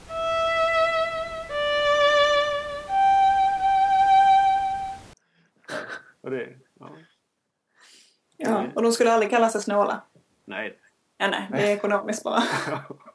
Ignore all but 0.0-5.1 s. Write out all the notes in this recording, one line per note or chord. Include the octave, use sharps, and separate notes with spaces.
E5
D5
G5
G5